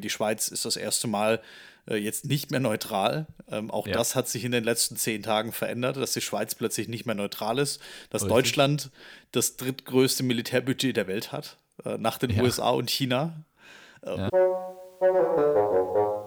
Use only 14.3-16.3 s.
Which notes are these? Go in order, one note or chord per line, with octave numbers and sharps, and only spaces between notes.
F#3
F#3
F#3
E3
D3
G#2
F#2
G#2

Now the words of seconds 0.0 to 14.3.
Die Schweiz ist das erste Mal äh, jetzt nicht mehr neutral. Ähm, auch ja. das hat sich in den letzten zehn Tagen verändert, dass die Schweiz plötzlich nicht mehr neutral ist, dass Richtig. Deutschland das drittgrößte Militärbudget der Welt hat, äh, nach den ja. USA und China. Äh, ja.